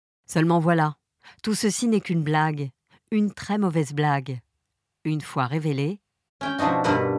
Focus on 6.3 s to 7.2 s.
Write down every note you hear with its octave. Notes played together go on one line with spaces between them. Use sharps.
C#4 G5
B2 F3 D4 D#4 F#4
G2 B2 A#4 B4 F#5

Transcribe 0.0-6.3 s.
Seulement voilà, tout ceci n'est qu'une blague, une très mauvaise blague. Une fois révélée,